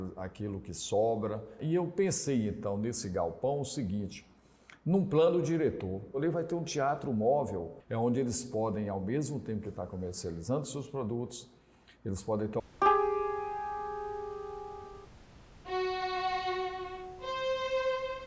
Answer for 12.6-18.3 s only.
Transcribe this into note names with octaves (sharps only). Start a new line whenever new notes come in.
G4 G#4
F#4
C5